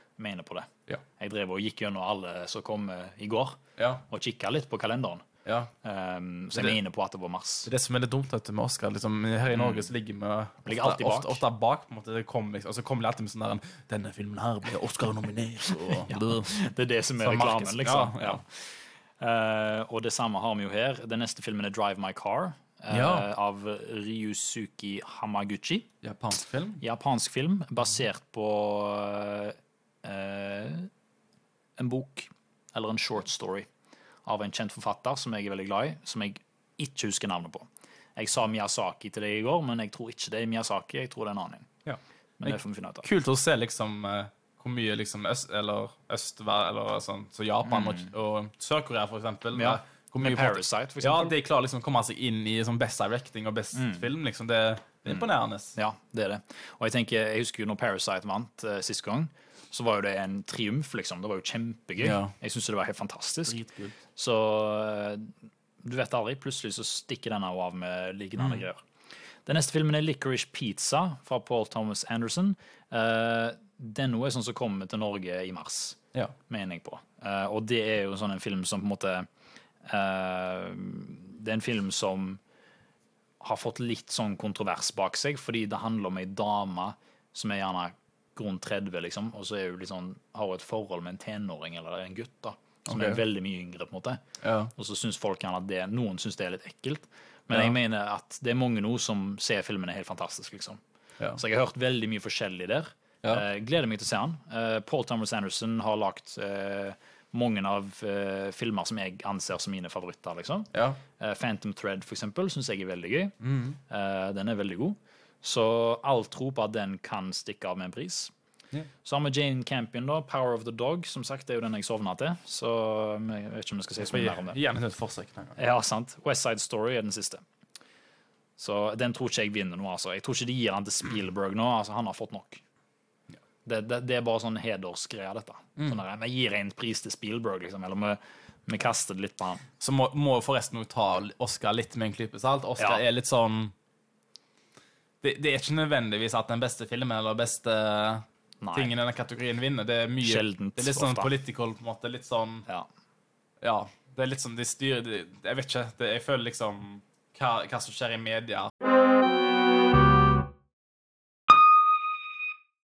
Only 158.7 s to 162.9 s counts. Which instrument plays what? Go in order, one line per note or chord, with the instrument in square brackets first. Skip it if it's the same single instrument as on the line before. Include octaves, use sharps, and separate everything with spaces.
[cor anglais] G#3 [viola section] C4
[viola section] F#3 B3 F#4 [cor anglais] G5
[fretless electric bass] C#2 [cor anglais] G4
[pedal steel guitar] D#6